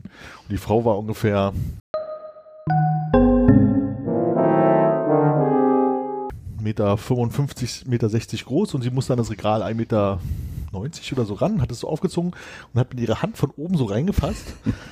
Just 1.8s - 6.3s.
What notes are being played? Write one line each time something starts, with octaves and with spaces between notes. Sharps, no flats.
D#5
D#3 F#5
G1 B3 G#4 C5 G5
G#2 C3 G#3 C4 C#4
A#2 E3 F3
D#3 F#3 A3 C4 D#4 E4
D3 D#3
C4 G4 G#4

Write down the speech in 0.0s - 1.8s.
Und die Frau war ungefähr